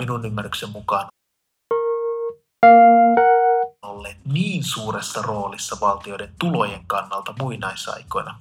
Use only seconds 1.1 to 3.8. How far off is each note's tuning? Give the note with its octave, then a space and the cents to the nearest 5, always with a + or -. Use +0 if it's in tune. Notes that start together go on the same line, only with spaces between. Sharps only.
A#4 -10 C#6 -30
A#3 +0 F5 +0
A#4 +0 F#5 +0